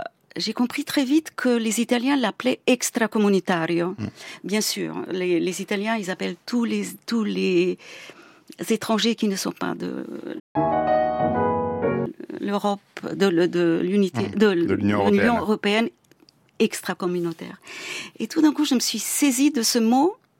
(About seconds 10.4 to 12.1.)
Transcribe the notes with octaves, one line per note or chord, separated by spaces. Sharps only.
D#2 D#3 A#3 E5 G#5
D#5 F#5
D#5 F#5
G#1 F#2 E3 A#3 D#5 F#5
G#4 B4
C#3 F#3 A#3 A#4 C#5